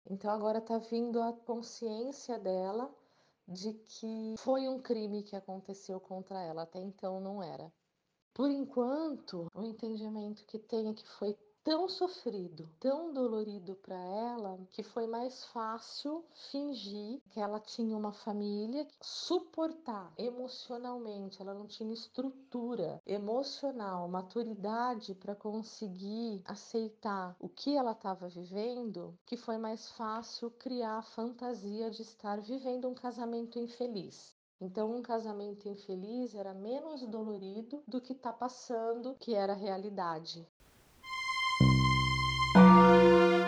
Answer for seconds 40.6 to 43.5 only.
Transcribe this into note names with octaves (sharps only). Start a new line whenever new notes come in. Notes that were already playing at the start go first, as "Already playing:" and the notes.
C6
C2
F#3 F4 B4 A#5 D6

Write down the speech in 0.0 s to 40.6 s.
Então agora está vindo a consciência dela de que foi um crime que aconteceu contra ela, até então não era. Por enquanto, o entendimento que tem é que foi tão sofrido, tão dolorido para ela, que foi mais fácil fingir que ela tinha uma família, suportar emocionalmente, ela não tinha estrutura emocional, maturidade para conseguir aceitar o que ela estava vivendo, que foi mais fácil criar a fantasia de estar vivendo um casamento infeliz. Então, um casamento infeliz era menos dolorido do que está passando, que era a realidade.